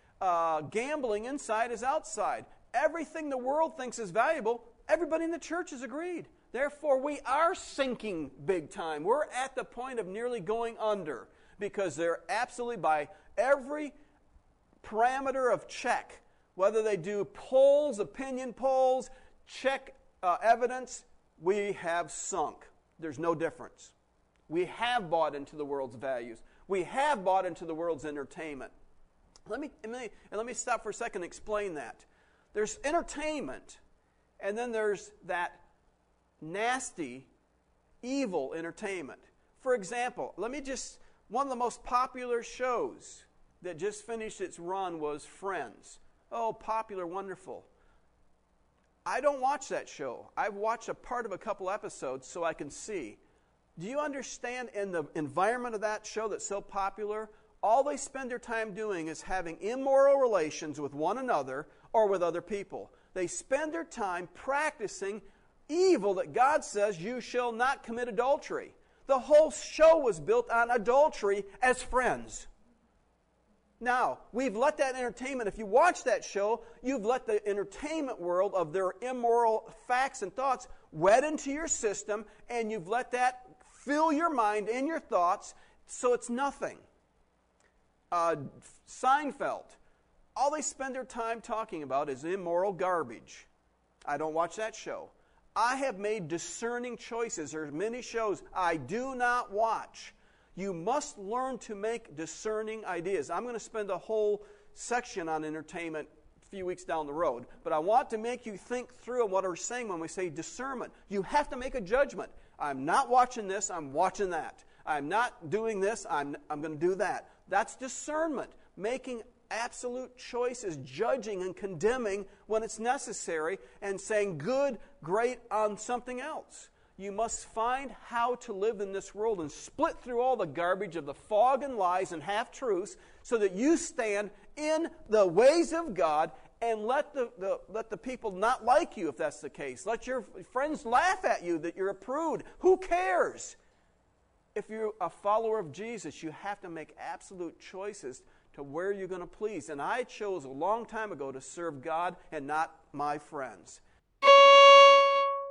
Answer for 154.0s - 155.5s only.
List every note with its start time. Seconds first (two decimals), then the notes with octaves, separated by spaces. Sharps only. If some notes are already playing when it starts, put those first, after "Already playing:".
154.23 C#5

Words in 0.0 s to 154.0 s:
uh, gambling inside as outside. Everything the world thinks is valuable, everybody in the church has agreed. Therefore, we are sinking big time. We're at the point of nearly going under because they're absolutely by every parameter of check, whether they do polls, opinion polls, check uh, evidence, we have sunk. There's no difference. We have bought into the world's values. We have bought into the world's entertainment. Let me, and let me stop for a second and explain that. There's entertainment, and then there's that nasty, evil entertainment. For example, let me just, one of the most popular shows that just finished its run was Friends. Oh, popular, wonderful. I don't watch that show. I've watched a part of a couple episodes so I can see. Do you understand in the environment of that show that's so popular? All they spend their time doing is having immoral relations with one another or with other people. They spend their time practicing evil that God says you shall not commit adultery. The whole show was built on adultery as friends. Now, we've let that entertainment, if you watch that show, you've let the entertainment world of their immoral facts and thoughts wed into your system, and you've let that fill your mind and your thoughts, so it's nothing. Uh, Seinfeld, all they spend their time talking about is immoral garbage. I don't watch that show. I have made discerning choices. There's many shows I do not watch you must learn to make discerning ideas. I'm going to spend a whole section on entertainment a few weeks down the road, but I want to make you think through what we're saying when we say discernment. You have to make a judgment. I'm not watching this, I'm watching that. I'm not doing this, I'm, I'm going to do that. That's discernment, making absolute choices, judging and condemning when it's necessary, and saying good, great on something else you must find how to live in this world and split through all the garbage of the fog and lies and half truths so that you stand in the ways of God and let the, the, let the people not like you if that's the case. Let your friends laugh at you that you're a prude. Who cares? If you're a follower of Jesus, you have to make absolute choices to where you're going to please. And I chose a long time ago to serve God and not my friends.